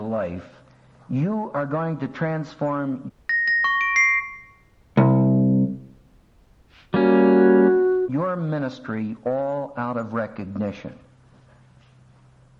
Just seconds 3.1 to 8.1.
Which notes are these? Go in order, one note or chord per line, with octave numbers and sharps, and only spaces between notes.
A#6
A#6
C#6
D7
C7
C2
G3 A#3 C#4 F#4